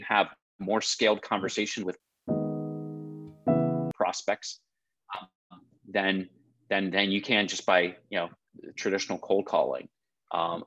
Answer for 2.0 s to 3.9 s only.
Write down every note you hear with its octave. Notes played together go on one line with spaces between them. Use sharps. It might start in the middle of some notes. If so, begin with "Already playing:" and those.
D#3 G#3 B3 D#5
C#3 E3 B3 E5